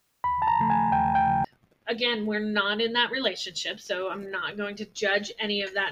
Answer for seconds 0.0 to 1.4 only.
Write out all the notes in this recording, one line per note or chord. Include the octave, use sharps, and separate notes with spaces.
D#2 B5
A5
A#5
C#3 F3 A3
G#5
D#2 G5
G5
C#3 F3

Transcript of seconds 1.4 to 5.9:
again we're not in that relationship so i'm not going to judge any of that